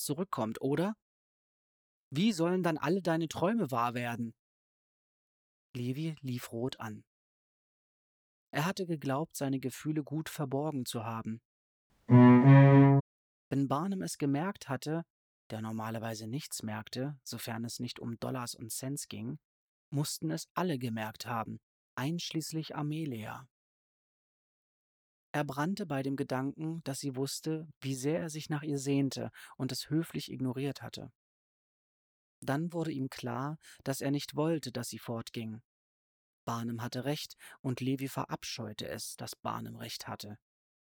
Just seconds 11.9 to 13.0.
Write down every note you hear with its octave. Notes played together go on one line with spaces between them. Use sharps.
B2
C#3